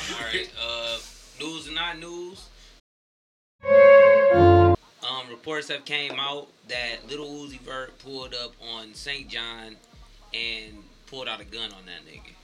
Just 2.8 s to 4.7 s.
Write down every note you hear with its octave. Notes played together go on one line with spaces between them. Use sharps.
A3 C5 C#5
F#2 D3 F4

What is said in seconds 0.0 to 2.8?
All right. Uh, news and not news.